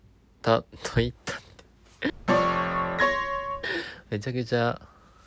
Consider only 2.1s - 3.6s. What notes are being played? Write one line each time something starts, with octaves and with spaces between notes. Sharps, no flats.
F1 F3 C#5 D5 C#6
C#5 C6 G#6 A#6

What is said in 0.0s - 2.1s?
たといったって。